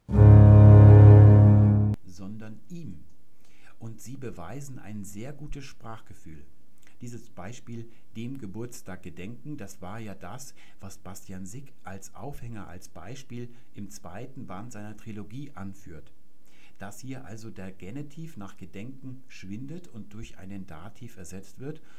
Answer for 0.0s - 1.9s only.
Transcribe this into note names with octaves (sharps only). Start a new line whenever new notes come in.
C#2 G#2